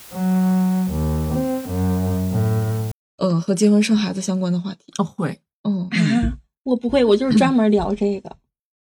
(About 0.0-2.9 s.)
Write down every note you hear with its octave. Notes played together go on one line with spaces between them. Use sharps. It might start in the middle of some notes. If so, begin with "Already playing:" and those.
F#3
D#2
C4
F#2
A2